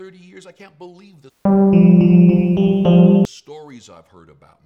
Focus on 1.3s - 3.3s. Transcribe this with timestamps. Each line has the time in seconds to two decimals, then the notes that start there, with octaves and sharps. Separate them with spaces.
1.45 G3
1.73 F3
2.01 F3
2.29 F3
2.57 G3
2.85 F3 G3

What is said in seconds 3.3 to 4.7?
stories I've heard about